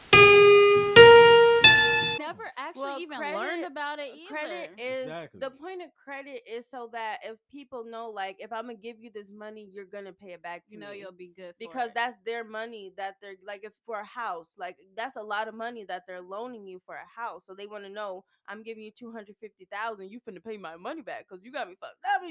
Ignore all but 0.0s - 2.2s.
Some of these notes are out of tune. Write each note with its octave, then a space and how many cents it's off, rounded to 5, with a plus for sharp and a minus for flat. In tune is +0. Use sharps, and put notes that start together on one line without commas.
G#4 -35
A#4 +5
A5 -15